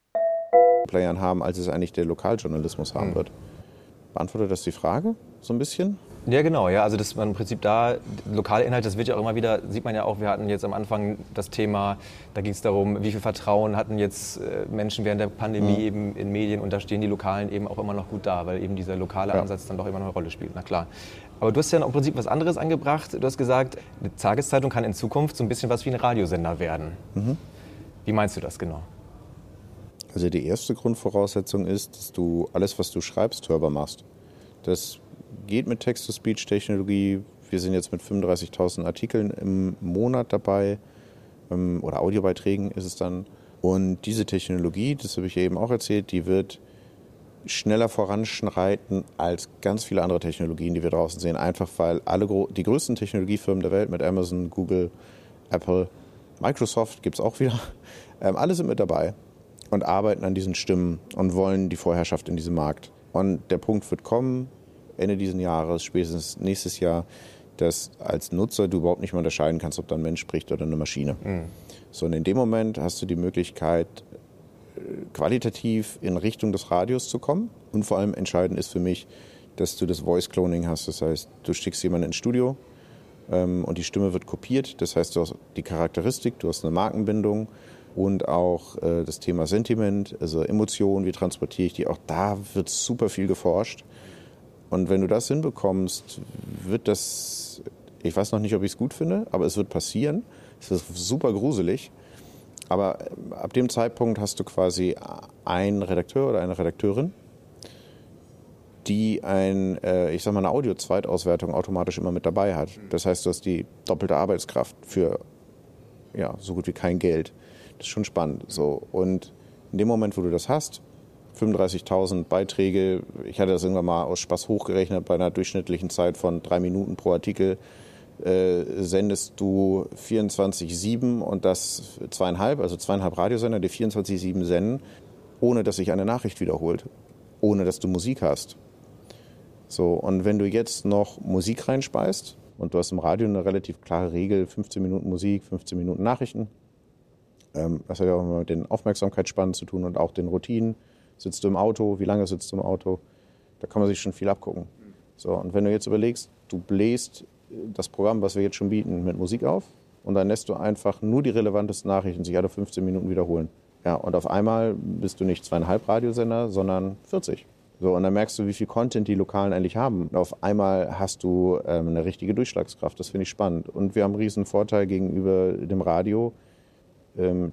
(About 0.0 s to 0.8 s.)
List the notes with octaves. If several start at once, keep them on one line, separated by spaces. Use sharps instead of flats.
E5
F4 B4 F5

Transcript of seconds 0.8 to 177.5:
Playern haben, als es eigentlich der Lokaljournalismus haben wird. Beantwortet das die Frage so ein bisschen? Ja, genau, ja. Also dass man im Prinzip da lokale Inhalte, das wird ja auch immer wieder, sieht man ja auch, wir hatten jetzt am Anfang das Thema, da ging es darum, wie viel Vertrauen hatten jetzt äh, Menschen während der Pandemie eben in Medien und da stehen die Lokalen eben auch immer noch gut da, weil eben dieser lokale Ja. Ansatz dann doch immer noch eine Rolle spielt, na klar. Aber du hast ja im Prinzip was anderes angebracht. Du hast gesagt, eine Tageszeitung kann in Zukunft so ein bisschen was wie ein Radiosender werden. Wie meinst du das genau? Also die erste Grundvoraussetzung ist, dass du alles, was du schreibst, hörbar machst. Das geht mit Text-to-Speech-Technologie. Wir sind jetzt mit 35.000 Artikeln im Monat dabei ähm, oder Audiobeiträgen ist es dann. Und diese Technologie, das habe ich eben auch erzählt, die wird schneller voranschreiten als ganz viele andere Technologien, die wir draußen sehen. Einfach weil alle die größten Technologiefirmen der Welt mit Amazon, Google, Apple, Microsoft gibt es auch wieder, ähm, alle sind mit dabei und arbeiten an diesen Stimmen und wollen die Vorherrschaft in diesem Markt. Und der Punkt wird kommen, Ende dieses Jahres, spätestens nächstes Jahr, dass als Nutzer du überhaupt nicht mehr unterscheiden kannst, ob da ein Mensch spricht oder eine Maschine. Sondern in dem Moment hast du die Möglichkeit, äh, qualitativ in Richtung des Radios zu kommen. Und vor allem entscheidend ist für mich, dass du das Voice Cloning hast. Das heißt, du schickst jemanden ins Studio ähm, und die Stimme wird kopiert. Das heißt, du hast die Charakteristik, du hast eine Markenbindung und auch äh, das Thema Sentiment, also Emotionen, wie transportiere ich die. Auch da wird super viel geforscht. Und wenn du das hinbekommst, wird das, ich weiß noch nicht, ob ich es gut finde, aber es wird passieren. Es ist super gruselig. Aber ähm, ab dem Zeitpunkt hast du quasi einen Redakteur oder eine Redakteurin, die ein, äh, ich sag mal, eine Audio-Zweitauswertung automatisch immer mit dabei hat. Das heißt, du hast die doppelte Arbeitskraft für ja, so gut wie kein Geld. Das ist schon spannend. So. Und in dem Moment, wo du das hast, 35.000 Beiträge, ich hatte das irgendwann mal aus Spaß hochgerechnet bei einer durchschnittlichen Zeit von drei Minuten pro Artikel, äh, sendest du 24-7 und das zweieinhalb, also zweieinhalb Radiosender, die 24-7 senden, ohne dass sich eine Nachricht wiederholt, ohne dass du Musik hast. So, und wenn du jetzt noch Musik reinspeist, und du hast im Radio eine relativ klare Regel, 15 Minuten Musik, 15 Minuten Nachrichten, ähm, das hat ja auch immer mit den Aufmerksamkeitsspannen zu tun und auch den Routinen. Sitzt du im Auto, wie lange sitzt du im Auto? Da kann man sich schon viel abgucken. So, und wenn du jetzt überlegst, du bläst das Programm, was wir jetzt schon bieten, mit Musik auf und dann lässt du einfach nur die relevantesten Nachrichten sich alle 15 Minuten wiederholen. Ja, und auf einmal bist du nicht zweieinhalb Radiosender, sondern 40. So, und dann merkst du, wie viel Content die Lokalen eigentlich haben. Und auf einmal hast du ähm, eine richtige Durchschlagskraft. Das finde ich spannend. Und wir haben einen riesen Vorteil gegenüber dem Radio. Ähm,